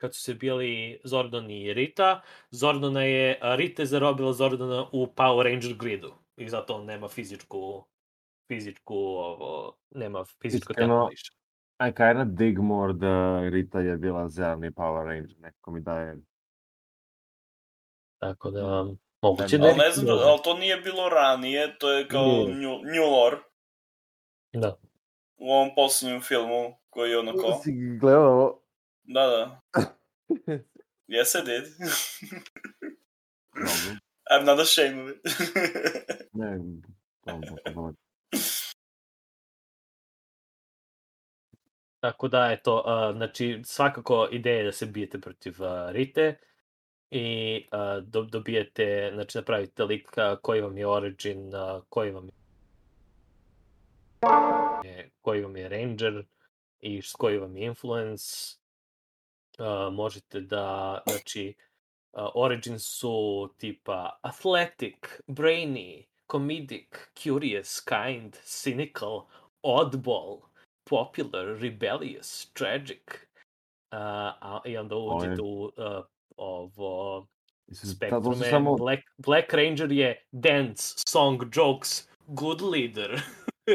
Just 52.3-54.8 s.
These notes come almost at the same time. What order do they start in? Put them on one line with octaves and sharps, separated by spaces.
A#3 C#5 A4 D4